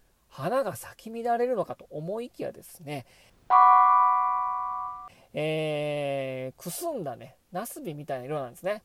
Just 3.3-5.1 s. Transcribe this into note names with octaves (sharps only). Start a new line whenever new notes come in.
F#5 B5 C#6 D6